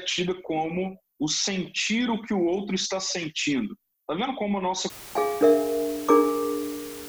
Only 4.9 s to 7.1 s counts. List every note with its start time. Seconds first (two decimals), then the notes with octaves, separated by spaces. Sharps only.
5.15 G#4 F5 G#5
5.41 D4 A#4 E5
6.09 D4 G#4 A#4 A#5 D6